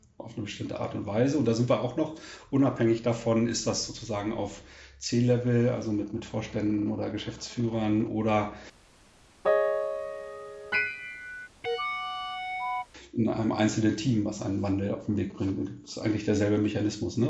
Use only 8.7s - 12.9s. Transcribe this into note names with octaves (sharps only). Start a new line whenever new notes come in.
G#4 C#5 D#5
F#6 B6 C7 D7 D#7
A#4 F#5
D6
B5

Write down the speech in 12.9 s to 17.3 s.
in einem einzelnen Team, was einen Wandel auf den Weg bringt. Das ist eigentlich derselbe Mechanismus, ne?